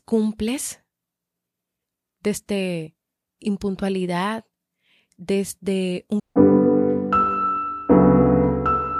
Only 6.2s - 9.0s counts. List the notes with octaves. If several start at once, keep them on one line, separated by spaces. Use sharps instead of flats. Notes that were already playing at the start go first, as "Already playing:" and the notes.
G2 D3 G3 B3
E6
D2 C#3 F#3 B3
E6